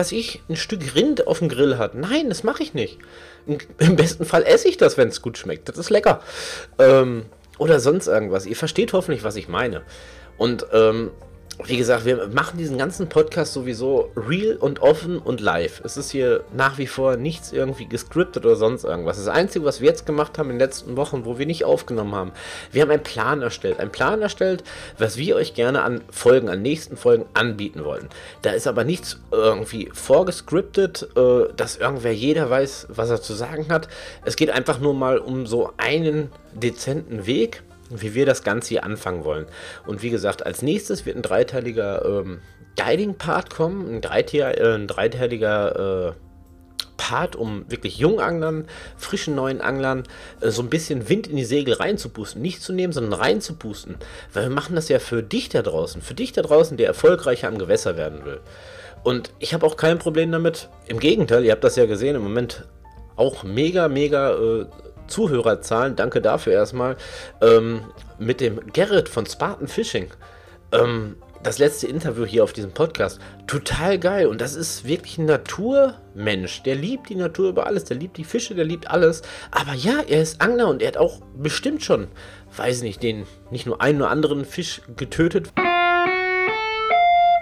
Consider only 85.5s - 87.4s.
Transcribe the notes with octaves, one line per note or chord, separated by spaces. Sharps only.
F#4
F4
F#4
A4
F5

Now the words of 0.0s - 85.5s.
weiß ich, ein Stück Rind auf dem Grill hat. Nein, das mache ich nicht. Im besten Fall esse ich das, wenn es gut schmeckt. Das ist lecker. Ähm, oder sonst irgendwas. Ihr versteht hoffentlich, was ich meine. Und ähm, wie gesagt, wir machen diesen ganzen Podcast sowieso real und offen und live. Es ist hier nach wie vor nichts irgendwie gescriptet oder sonst irgendwas. Das Einzige, was wir jetzt gemacht haben in den letzten Wochen, wo wir nicht aufgenommen haben, wir haben einen Plan erstellt. Einen Plan erstellt, was wir euch gerne an Folgen, an nächsten Folgen anbieten wollen. Da ist aber nichts irgendwie vorgescriptet, äh, dass irgendwer jeder weiß, was er zu sagen hat. Es geht einfach nur mal um so einen dezenten Weg wie wir das Ganze hier anfangen wollen. Und wie gesagt, als nächstes wird ein dreiteiliger ähm, Guiding-Part kommen, ein, dreiteiliger, äh, ein dreiteiliger äh, Part, um wirklich Junganglern, frischen neuen Anglern äh, so ein bisschen Wind in die Segel reinzupusten. Nicht zu nehmen, sondern reinzupusten. Weil wir machen das ja für dich da draußen. Für dich da draußen, der erfolgreicher am Gewässer werden will. Und ich habe auch kein Problem damit. Im Gegenteil, ihr habt das ja gesehen, im Moment auch mega, mega äh, Zuhörerzahlen, danke dafür erstmal, ähm, mit dem Gerrit von Spartan Fishing. Ähm, das letzte Interview hier auf diesem Podcast. Total geil. Und das ist wirklich ein Naturmensch. Der liebt die Natur über alles. Der liebt die Fische, der liebt alles. Aber ja, er ist Angler und er hat auch bestimmt schon, weiß nicht, den nicht nur einen oder anderen Fisch getötet,